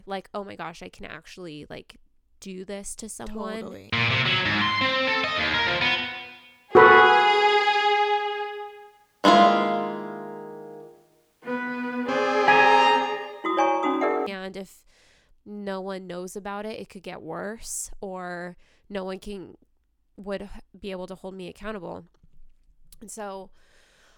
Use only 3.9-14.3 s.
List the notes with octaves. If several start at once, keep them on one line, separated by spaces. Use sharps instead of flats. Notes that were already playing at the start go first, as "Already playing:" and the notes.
A#2
C3
F#3
G#2
C6
C4
A4
D#5
D#2
A#4
F3
B3
F#4 G#4 A4 B4
D#3 G#3 A#3 E4 F4
B3 B4
C4 G#4 D5
G#5 A#5
E4 F#4 D#6
C#5 D5 G#5 A#5 C#6
C#4 D#4 F#4 D#6
G#4 A#4 D5 E5 F#5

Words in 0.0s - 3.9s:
Like, oh my gosh, I can actually like do this to someone. Totally.